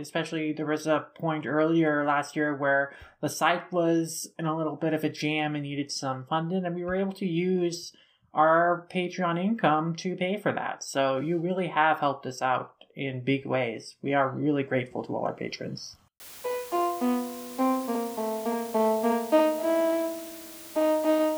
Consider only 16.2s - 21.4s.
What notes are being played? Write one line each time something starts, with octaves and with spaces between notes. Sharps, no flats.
B4
F4
B3
C4
A#3
A3
A#3
A3
A#3
D#4
E4
D#4
D#4